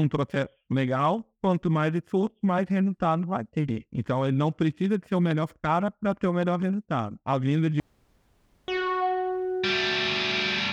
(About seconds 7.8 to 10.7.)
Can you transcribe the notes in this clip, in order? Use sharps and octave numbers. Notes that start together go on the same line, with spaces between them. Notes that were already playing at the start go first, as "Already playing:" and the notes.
F#4
G3 A3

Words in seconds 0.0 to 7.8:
um processo legal, quanto mais esforço, mais resultado vai ter. Então ele não precisa de ser o melhor cara para ter o melhor resultado. A venda de